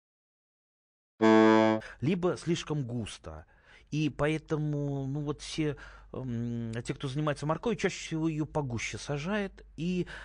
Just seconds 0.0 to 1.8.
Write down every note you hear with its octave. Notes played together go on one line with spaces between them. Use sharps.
A2